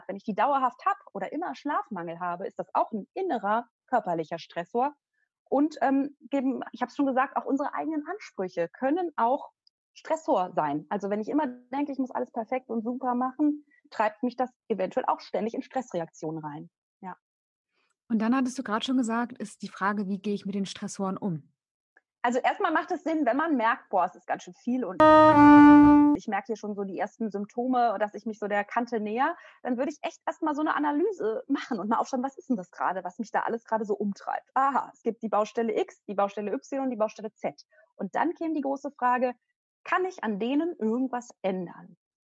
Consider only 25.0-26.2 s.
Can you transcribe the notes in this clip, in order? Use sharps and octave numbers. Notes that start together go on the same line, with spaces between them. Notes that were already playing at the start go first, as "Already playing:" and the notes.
Already playing: D#4
D4